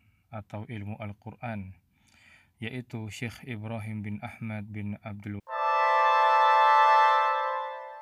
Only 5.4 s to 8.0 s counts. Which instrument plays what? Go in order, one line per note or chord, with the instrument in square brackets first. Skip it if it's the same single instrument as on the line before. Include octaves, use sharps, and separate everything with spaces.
[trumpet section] B4 C5 D5 E5 A5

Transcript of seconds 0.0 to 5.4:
atau ilmu Al-Quran yaitu Syekh Ibrahim bin Ahmad bin Abdul